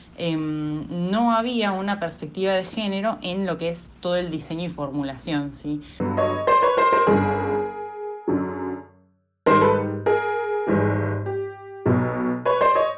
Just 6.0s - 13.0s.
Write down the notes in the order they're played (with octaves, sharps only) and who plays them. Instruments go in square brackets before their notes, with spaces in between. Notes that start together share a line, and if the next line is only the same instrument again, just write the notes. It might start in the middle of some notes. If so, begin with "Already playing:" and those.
Already playing: [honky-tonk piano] G2 D3 F#3 B3
C#5 D#5
C5 D5
B4 C#5
A#4 C5
A#4 C5
G1 F#2 D3 G#4 A#4
F#2 D3 F#3
G#2 D#3 G3 A#4 C5
A4 B4
G#4 A#4
G#1 G#2 E3 G3
G4
B1 B2 F#3
B4 C#5
C5 D5
C#5 D#5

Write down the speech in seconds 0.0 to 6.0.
Em, no había una perspectiva de género en lo que es todo el diseño y formulación, ¿sí?